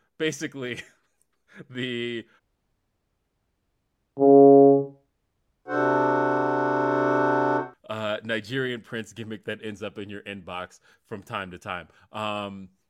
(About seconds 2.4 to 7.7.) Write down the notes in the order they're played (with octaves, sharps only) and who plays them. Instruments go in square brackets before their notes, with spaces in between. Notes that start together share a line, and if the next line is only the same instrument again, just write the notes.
[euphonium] C#3
[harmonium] C3 D4 F#4 A4 C5 F#5